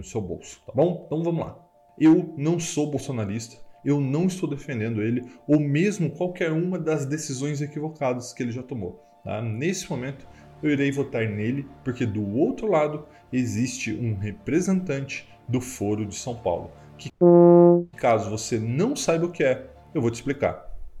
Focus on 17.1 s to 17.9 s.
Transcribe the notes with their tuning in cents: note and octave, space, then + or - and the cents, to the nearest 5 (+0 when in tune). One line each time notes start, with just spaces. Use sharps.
F3 -15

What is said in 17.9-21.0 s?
caso você não saiba o que é, eu vou te explicar.